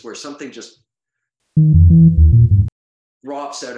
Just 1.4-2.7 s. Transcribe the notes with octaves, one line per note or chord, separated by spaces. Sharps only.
D#3
F2
E3
D#2
A#2
G2